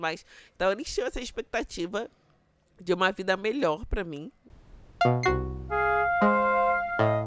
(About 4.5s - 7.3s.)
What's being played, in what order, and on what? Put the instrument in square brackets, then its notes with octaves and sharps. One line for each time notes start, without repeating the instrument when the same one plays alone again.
[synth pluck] B2 F5
C2 F#4 C7
[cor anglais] G#4 [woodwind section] F5
[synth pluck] G#3 [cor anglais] C5
[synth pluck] A2 [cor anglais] D#5